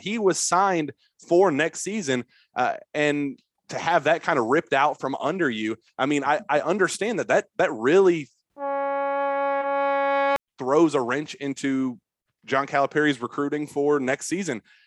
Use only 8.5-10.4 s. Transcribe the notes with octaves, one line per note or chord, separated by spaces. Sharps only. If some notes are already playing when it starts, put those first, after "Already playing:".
C#4
C#4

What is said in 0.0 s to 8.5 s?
He was signed for next season. Uh, and to have that kind of ripped out from under you, I mean, I, I understand that that that really